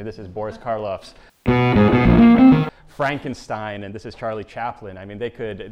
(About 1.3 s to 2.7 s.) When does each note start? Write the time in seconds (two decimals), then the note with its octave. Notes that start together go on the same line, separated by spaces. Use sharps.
1.48 B2
1.76 G#2
1.93 B2
2.05 A#1
2.18 A#3
2.38 C4
2.52 D#3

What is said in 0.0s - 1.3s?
this is Boris Karloff's